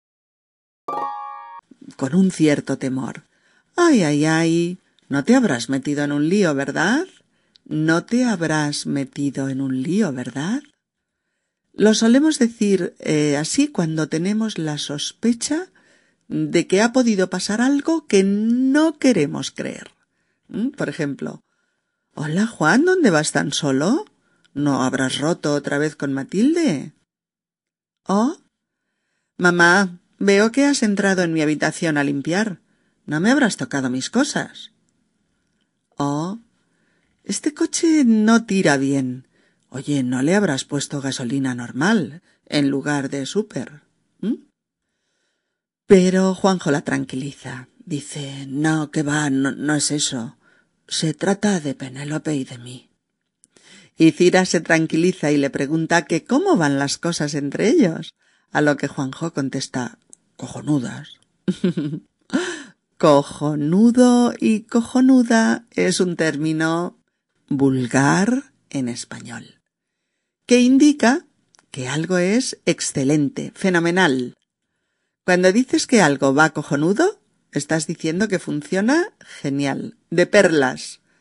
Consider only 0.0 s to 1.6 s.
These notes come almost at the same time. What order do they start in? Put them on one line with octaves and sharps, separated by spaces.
D6 G#5 A#5 C#6